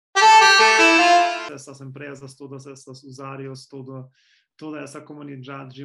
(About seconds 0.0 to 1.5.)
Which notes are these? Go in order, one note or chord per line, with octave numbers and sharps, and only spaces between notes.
G4
A4
G4
A3
E4
F4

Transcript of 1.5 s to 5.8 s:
essas empresas, todas essas usuários, todo, toda essa comunidade